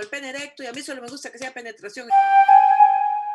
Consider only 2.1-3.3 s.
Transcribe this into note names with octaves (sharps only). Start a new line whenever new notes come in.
G5
G#5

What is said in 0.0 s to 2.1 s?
el pene erecto y a mí solo me gusta que sea penetración.